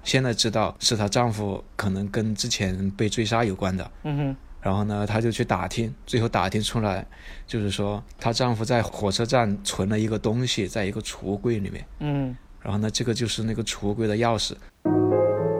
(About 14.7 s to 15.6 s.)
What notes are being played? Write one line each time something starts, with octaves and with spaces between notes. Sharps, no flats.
G#2 E3 D#4 F#4
G#4 C5
E3 A4 C#5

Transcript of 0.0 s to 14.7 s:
现在知道是她丈夫可能跟之前被追杀有关的。嗯哼，然后呢，她就去打听，最后打听出来，就是说她丈夫在火车站存了一个东西，在一个储物柜里面。嗯，然后呢，这个就是那个储物柜的钥匙，